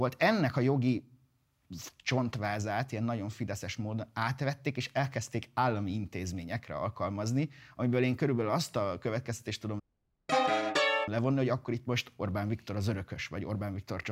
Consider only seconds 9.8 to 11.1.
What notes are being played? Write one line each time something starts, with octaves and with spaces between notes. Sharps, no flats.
B3 D#5
G#2
A4 C#5 D5